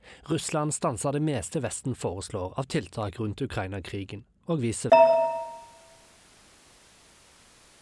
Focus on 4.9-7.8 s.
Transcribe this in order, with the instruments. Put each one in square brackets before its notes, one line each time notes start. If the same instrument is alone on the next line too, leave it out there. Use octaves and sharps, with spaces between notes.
[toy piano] E5 A#5